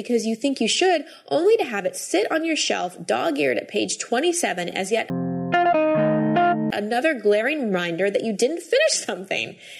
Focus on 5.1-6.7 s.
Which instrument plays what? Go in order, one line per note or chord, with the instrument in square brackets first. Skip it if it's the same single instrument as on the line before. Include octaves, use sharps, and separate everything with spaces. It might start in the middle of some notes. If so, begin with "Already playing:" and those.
Already playing: [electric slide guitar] F2 C3
F4 F5
F5
D#4 D#5
D#3 A3 D#4
F4 F5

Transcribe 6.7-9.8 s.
another glaring reminder that you didn't finish something.